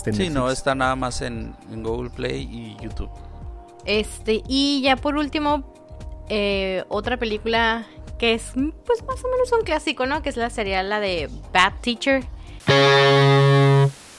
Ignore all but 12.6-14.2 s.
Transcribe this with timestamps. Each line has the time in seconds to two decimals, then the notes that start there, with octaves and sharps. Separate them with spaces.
12.69 C#3 G#4 C#5